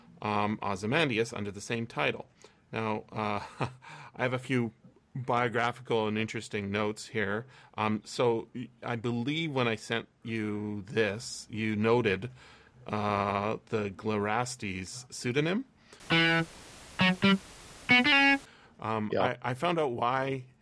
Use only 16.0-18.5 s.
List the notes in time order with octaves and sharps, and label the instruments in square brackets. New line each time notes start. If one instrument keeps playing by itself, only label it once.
[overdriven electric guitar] E3
F#3
G3
B3
D4
C#4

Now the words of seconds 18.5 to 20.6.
Um, Yeah. I, I found out why